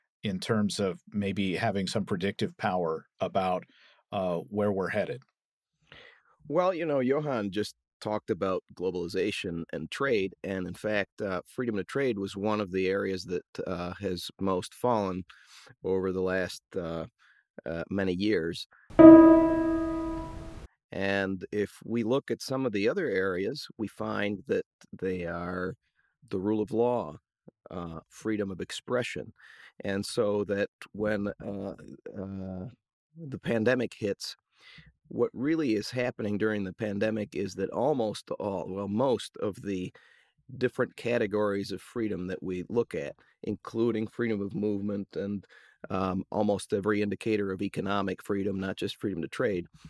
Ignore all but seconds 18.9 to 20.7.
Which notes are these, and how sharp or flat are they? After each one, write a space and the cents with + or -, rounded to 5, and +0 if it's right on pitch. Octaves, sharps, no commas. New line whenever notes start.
E4 -15 D#5 +0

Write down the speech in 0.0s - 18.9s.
in terms of maybe having some predictive power about uh, where we're headed? Well, you know, Johan just talked about globalization and trade. And in fact, uh, freedom to trade was one of the areas that uh, has most fallen over the last uh, uh, many years.